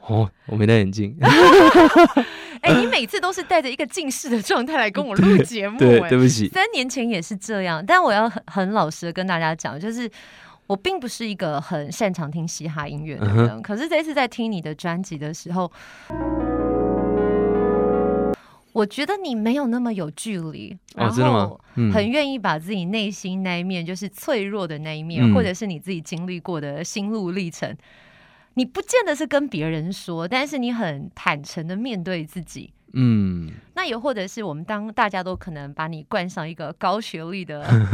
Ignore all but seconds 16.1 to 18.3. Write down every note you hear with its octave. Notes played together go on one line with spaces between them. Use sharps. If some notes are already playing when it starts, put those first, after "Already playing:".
Already playing: A#1 A#2 D#4 E4
C#4
B3
G#3
F#3
G#3
G#3
A#3
B3
C#4
C#4